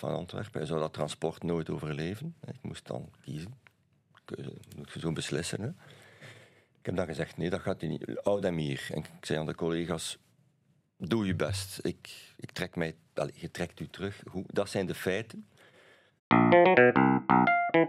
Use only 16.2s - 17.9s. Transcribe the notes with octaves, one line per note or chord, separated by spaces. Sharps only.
A#1
F3
F#3
B2
C2
B1
F5
E3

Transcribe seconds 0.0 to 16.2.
van Antwerpen. Hij zou dat transport nooit overleven. Ik moest dan kiezen. Keuze, moet je zo beslissen. Hè. Ik heb dan gezegd, nee, dat gaat niet. Houd hem hier. En ik zei aan de collega's, doe je best. Ik, ik trek mij, je trekt u terug. Dat zijn de feiten.